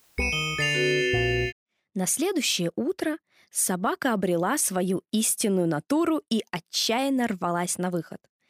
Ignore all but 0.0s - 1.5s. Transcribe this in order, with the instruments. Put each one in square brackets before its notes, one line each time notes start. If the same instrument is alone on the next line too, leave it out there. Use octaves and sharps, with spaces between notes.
[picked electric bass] C2 G3 B3 [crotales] C#7 D#7 E7
[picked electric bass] D#3 [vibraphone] D#6 [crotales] G7
[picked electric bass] D3 [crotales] A6 C7 F7
[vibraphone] C4 F#4 B4
[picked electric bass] A#1 A#2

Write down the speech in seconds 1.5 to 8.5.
На следующее утро собака обрела свою истинную натуру и отчаянно рвалась на выход.